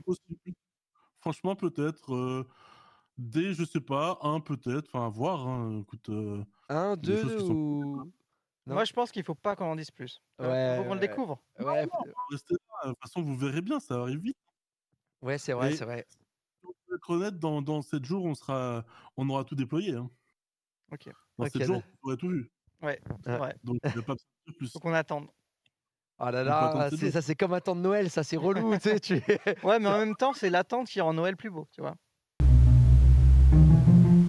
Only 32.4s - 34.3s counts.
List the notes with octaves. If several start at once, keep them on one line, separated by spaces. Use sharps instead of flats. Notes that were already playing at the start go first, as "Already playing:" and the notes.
Already playing: C2 D3
B2
B2
C2
C2
C2
C2
C#2 D#3
B2 E3
B2 F3
F3